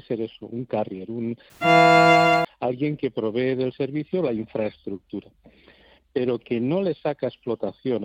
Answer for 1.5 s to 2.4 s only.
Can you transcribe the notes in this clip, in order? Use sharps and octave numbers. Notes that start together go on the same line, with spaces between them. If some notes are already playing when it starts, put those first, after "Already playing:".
E3 F5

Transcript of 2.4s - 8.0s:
alguien que provee del servicio la infraestructura pero que no le saca explotación